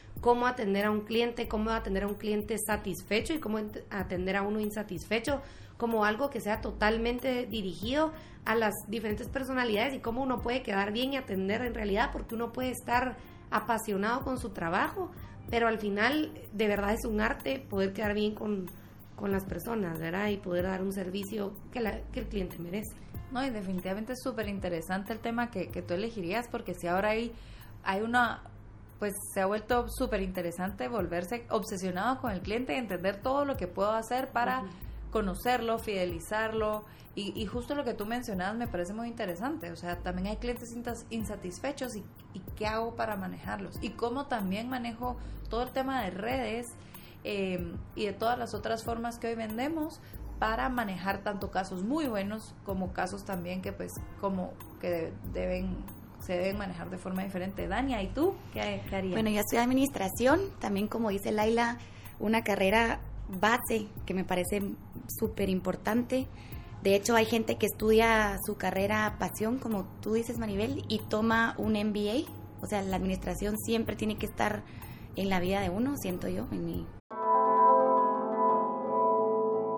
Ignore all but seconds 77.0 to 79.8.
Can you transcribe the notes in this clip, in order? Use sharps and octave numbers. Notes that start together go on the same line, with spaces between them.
B2 A3
B3
C4
C3 E3 B3
C4
C4
C3 F3 B3
G#3
C3 F3 A3
B3
A2 F3 G#3
A2 E3
A2 E3
A2 E3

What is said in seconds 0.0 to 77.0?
cómo atender a un cliente, cómo atender a un cliente satisfecho y cómo atender a uno insatisfecho, como algo que sea totalmente dirigido a las diferentes personalidades y cómo uno puede quedar bien y atender en realidad, porque uno puede estar apasionado con su trabajo, pero al final de verdad es un arte poder quedar bien con, con las personas, ¿verdad? Y poder dar un servicio que, la, que el cliente merece. No, y definitivamente es súper interesante el tema que, que tú elegirías, porque si ahora hay, hay una, pues se ha vuelto súper interesante volverse obsesionado con el cliente y entender todo lo que puedo hacer para conocerlo, fidelizarlo. Y, y, justo lo que tú mencionabas me parece muy interesante, o sea, también hay clientes insatisfechos y, y qué hago para manejarlos y cómo también manejo todo el tema de redes eh, y de todas las otras formas que hoy vendemos para manejar tanto casos muy buenos como casos también que pues como que deben se deben manejar de forma diferente. Dania, ¿y tú qué, harías? Bueno, yo estudié administración, también como dice Laila, una carrera base que me parece súper importante. De hecho, hay gente que estudia su carrera pasión, como tú dices, Maribel, y toma un MBA. O sea, la administración siempre tiene que estar en la vida de uno, siento yo, en mi,